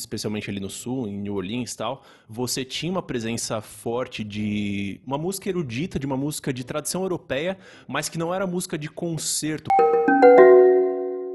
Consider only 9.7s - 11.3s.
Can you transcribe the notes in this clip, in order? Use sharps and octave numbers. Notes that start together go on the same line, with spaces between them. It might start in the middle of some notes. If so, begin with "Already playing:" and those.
Already playing: G5
A#4
A#4
C#4
B4 F#5
F#4 E5